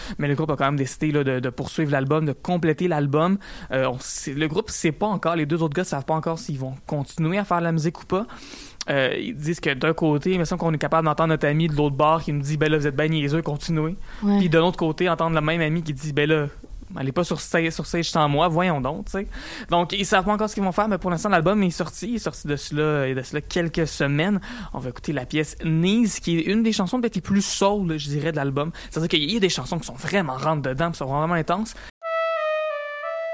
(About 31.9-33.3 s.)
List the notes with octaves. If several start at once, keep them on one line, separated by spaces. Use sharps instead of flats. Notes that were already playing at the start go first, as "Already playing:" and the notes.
E5
D#5
D5
E5